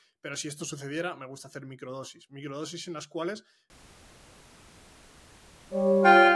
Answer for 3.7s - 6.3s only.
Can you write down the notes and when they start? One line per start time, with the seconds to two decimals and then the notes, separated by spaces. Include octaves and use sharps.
5.72 G3 C#5
6.04 F4 G5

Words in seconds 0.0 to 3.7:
pero si esto sucediera, me gusta hacer microdosis. Microdosis en las cuales,